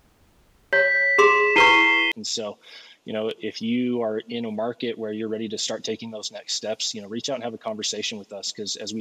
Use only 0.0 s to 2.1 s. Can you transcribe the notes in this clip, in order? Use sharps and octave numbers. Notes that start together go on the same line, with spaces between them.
C#5 B6
G#4 C6 D6 E7
E4 B4 C#6 C7 D#7 G7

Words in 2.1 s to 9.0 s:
And so, you know, if you are in a market where you're ready to start taking those next steps, you know, reach out and have a conversation with us because as we